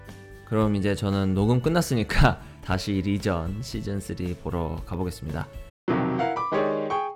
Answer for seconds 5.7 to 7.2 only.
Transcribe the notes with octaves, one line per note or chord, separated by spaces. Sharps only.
B1 F2 C3 D#3 F#3
E4 A#4 F5 F#5
B5 D6
D#3 G#3 G4 G#4 C#5 D5
G#4 G5 C#6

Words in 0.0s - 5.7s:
그럼 이제 저는 녹음 끝났으니까 다시 리전 시즌3 보러 가보겠습니다.